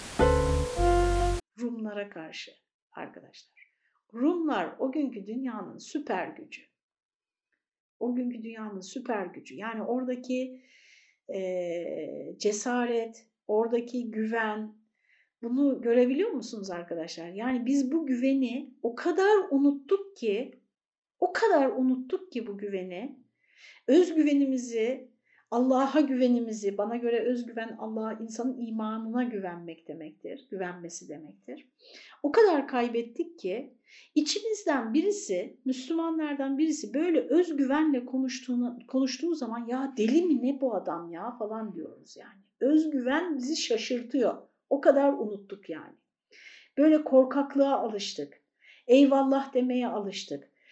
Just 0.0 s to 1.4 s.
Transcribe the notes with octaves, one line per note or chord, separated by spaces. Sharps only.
D#1 D2 C#4 A4 B4 C5
F#1 F4